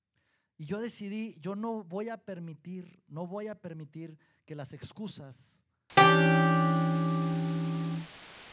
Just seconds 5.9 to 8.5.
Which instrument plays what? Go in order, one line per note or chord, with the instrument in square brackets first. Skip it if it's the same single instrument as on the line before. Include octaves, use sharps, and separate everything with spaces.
[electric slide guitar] E3 C#4 D4 [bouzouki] G4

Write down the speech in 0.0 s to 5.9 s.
Y yo decidí, yo no voy a permitir, no voy a permitir que las excusas